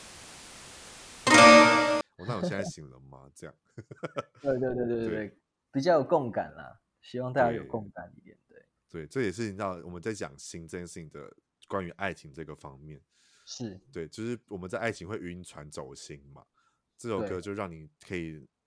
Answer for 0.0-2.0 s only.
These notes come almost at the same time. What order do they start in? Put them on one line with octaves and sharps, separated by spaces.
C4 D#4 A#3 D4